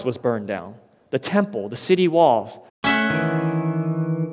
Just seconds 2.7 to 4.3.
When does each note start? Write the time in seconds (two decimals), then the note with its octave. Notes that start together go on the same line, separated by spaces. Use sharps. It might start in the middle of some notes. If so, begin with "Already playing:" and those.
2.84 A3 C#4 E5 F#5
3.10 D#3 E3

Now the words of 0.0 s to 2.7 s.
was burned down, the temple, the city walls,